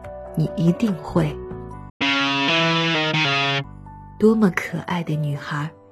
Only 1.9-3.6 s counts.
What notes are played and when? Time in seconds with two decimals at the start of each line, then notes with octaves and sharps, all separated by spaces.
2.01 C#3
2.48 E3
2.95 D#3
3.14 D#3
3.25 C#3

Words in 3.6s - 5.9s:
多么可爱的女孩，